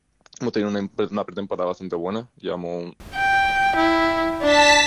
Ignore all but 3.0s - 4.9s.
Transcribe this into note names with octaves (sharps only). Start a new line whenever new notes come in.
G5
E4
D4 A5 B6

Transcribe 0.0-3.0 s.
hemos tenido una, una pretemporada bastante buena. Llevamos